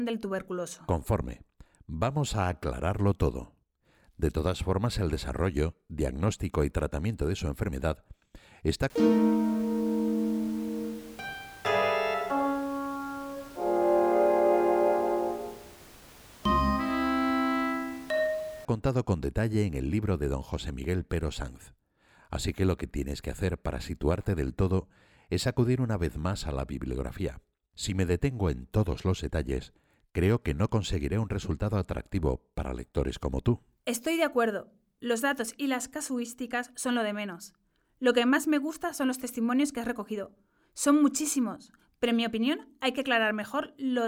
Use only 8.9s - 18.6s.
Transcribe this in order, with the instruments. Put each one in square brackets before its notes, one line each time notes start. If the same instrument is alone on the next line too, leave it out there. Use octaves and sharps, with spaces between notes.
[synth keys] A3 D#4 A#4
[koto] G5
[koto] G3 G#4 B4 [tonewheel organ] A4 E5 F5
[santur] C#4
[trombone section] A#2 G3 D4 F4 G#4 C5
[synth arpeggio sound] C#2 [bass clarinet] C4 [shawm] D#5 [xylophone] C6
[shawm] E4
[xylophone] D#5